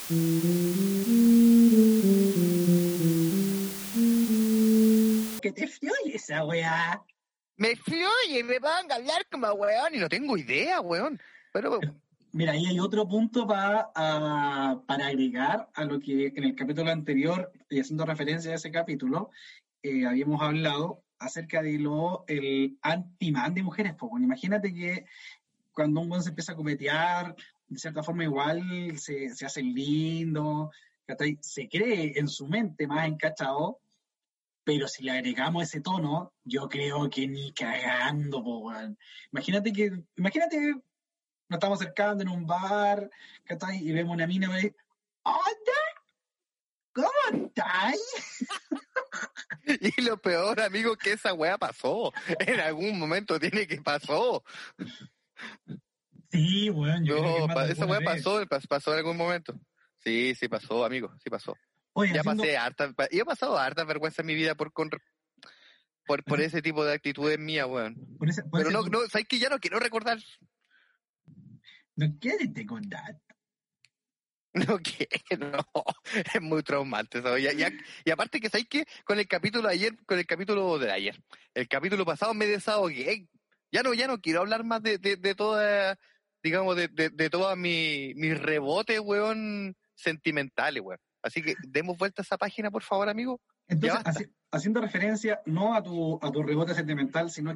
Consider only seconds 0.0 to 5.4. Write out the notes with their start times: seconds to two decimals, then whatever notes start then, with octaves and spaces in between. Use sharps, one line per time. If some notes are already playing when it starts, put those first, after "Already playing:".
0.10 E3
0.42 F3
0.75 G3
1.06 A#3
1.71 A3
2.03 G3
2.35 F3
2.67 F3
3.00 E3
3.32 G3
3.95 A#3
4.28 A3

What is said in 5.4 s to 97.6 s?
que te fluye esa weá. me fluye y me van a hablar como weón y no tengo idea, weón. Pero Mira, ahí hay otro punto para, para agregar a lo que en el capítulo anterior, y haciendo referencia a ese capítulo, eh, habíamos hablado acerca de lo el anti-man de mujeres. Pues, imagínate que cuando un buen se empieza a cometear, de cierta forma igual se, se hace lindo, se cree en su mente más encachado, pero si le agregamos ese tono, yo creo que ni cagando, po, Imagínate que, imagínate nos estamos acercando en un bar, Y vemos una mina y ¡Hola! ¿Cómo estás? y lo peor, amigo, que esa weá pasó. En algún momento tiene que pasó. Sí, weón. Bueno, esa weá pasó, pasó en algún momento. Sí, sí pasó, amigo, sí pasó. ya pasé harta, yo he pasado harta vergüenza en mi vida por por, por ese tipo de actitudes mías, weón. Pero no, no, ¿sabes que ya no quiero recordar? No quieres te contar. No quiero, no, es muy traumante eso. y aparte que sabes que con el capítulo de ayer, con el capítulo de ayer, el capítulo pasado me desahogué. Ya no, ya no quiero hablar más de, de, de toda, digamos, de, de, de todas mis mi rebotes, weón, sentimentales, weón. Así que demos vuelta a esa página, por favor, amigo. Entonces, haciendo referencia no a tu, a tu rebote sentimental, sino